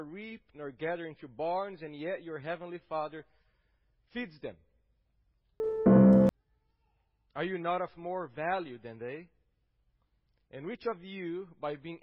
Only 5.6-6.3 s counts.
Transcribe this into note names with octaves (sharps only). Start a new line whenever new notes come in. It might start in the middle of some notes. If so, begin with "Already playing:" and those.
Already playing: A4
C2